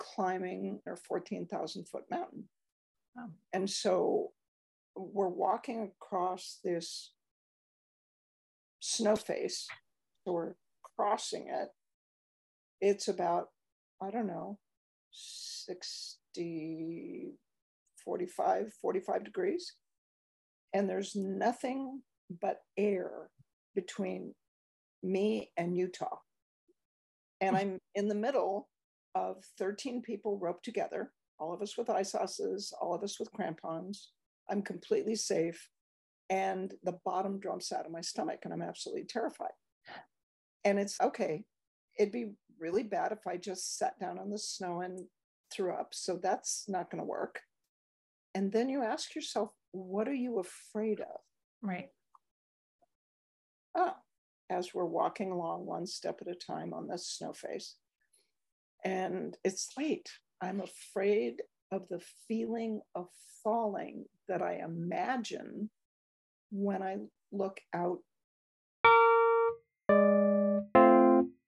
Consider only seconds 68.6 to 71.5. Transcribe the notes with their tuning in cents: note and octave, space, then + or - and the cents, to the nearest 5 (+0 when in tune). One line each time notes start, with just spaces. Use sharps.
A#4 -25 D6 -30
G#3 -15 D5 +0
A3 +0 C4 +0 F4 -10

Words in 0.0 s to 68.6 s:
climbing a 14,000 foot mountain. Wow. And so we're walking across this snow face. So we're crossing it. It's about, I don't know, 60, 45, 45 degrees. And there's nothing but air between me and Utah. And I'm in the middle of 13 people roped together, all of us with ice axes, all of us with crampons. I'm completely safe. And the bottom drops out of my stomach, and I'm absolutely terrified. And it's okay. It'd be really bad if I just sat down on the snow and threw up. So that's not going to work. And then you ask yourself, what are you afraid of? Right. Oh, as we're walking along one step at a time on this snow face. And it's late. I'm afraid of the feeling of falling that I imagine when I look out